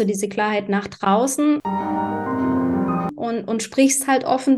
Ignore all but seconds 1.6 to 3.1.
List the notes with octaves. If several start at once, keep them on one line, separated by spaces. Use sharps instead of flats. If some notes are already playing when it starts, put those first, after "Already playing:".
G3 A#5
G#2
G#2
A#3
C3 C6
F2
F2
G3
F3 D#6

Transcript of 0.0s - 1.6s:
diese Klarheit nach draußen